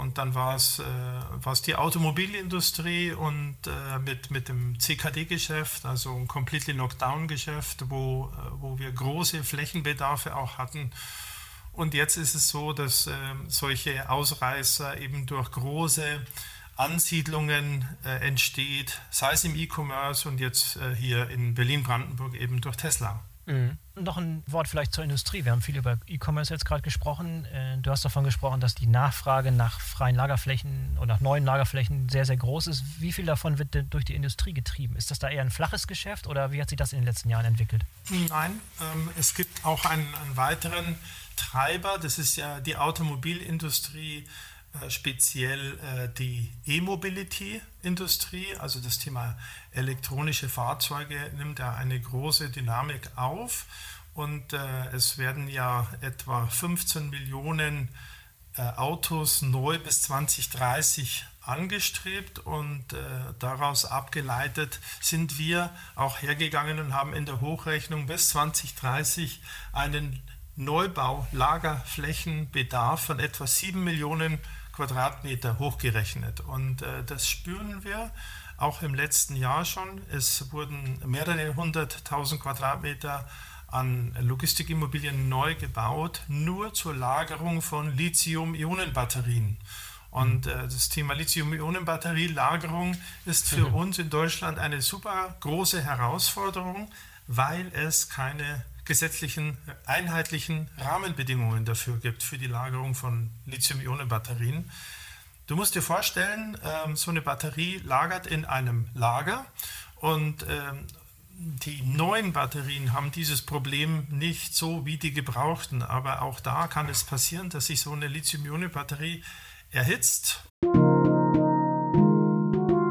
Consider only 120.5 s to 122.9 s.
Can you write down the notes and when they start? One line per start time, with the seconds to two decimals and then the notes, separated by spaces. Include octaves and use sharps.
120.63 F4
120.74 C#3 F3 A#3 D#4
121.05 D#4
121.34 D#4
121.94 D#3 G#3 F4
122.53 F#4
122.69 F4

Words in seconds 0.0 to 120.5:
Und dann war es, äh, die Automobilindustrie und äh, mit, mit dem CKD-Geschäft, also ein completely Lockdown-Geschäft, wo, äh, wo wir große Flächenbedarfe auch hatten. Und jetzt ist es so, dass äh, solche Ausreißer eben durch große Ansiedlungen äh, entsteht, sei es im E-Commerce und jetzt äh, hier in Berlin-Brandenburg eben durch Tesla. Mhm. Noch ein Wort vielleicht zur Industrie. Wir haben viel über E-Commerce jetzt gerade gesprochen. Äh, du hast davon gesprochen, dass die Nachfrage nach freien Lagerflächen oder nach neuen Lagerflächen sehr, sehr groß ist. Wie viel davon wird denn durch die Industrie getrieben? Ist das da eher ein flaches Geschäft oder wie hat sich das in den letzten Jahren entwickelt? Nein, ähm, es gibt auch einen, einen weiteren Treiber. Das ist ja die Automobilindustrie speziell äh, die E-Mobility-Industrie, also das Thema elektronische Fahrzeuge, nimmt ja eine große Dynamik auf. Und äh, es werden ja etwa 15 Millionen äh, Autos neu bis 2030 angestrebt und äh, daraus abgeleitet sind wir auch hergegangen und haben in der Hochrechnung bis 2030 einen Neubau-Lagerflächenbedarf von etwa 7 Millionen Quadratmeter hochgerechnet. Und äh, das spüren wir auch im letzten Jahr schon. Es wurden mehrere hunderttausend Quadratmeter an Logistikimmobilien neu gebaut, nur zur Lagerung von Lithium-Ionen-Batterien. Und äh, das Thema Lithium-Ionen-Batterie-Lagerung ist für mhm. uns in Deutschland eine super große Herausforderung, weil es keine gesetzlichen einheitlichen Rahmenbedingungen dafür gibt, für die Lagerung von Lithium-Ionen-Batterien. Du musst dir vorstellen, ähm, so eine Batterie lagert in einem Lager und ähm, die neuen Batterien haben dieses Problem nicht so wie die gebrauchten, aber auch da kann es passieren, dass sich so eine Lithium-Ionen-Batterie erhitzt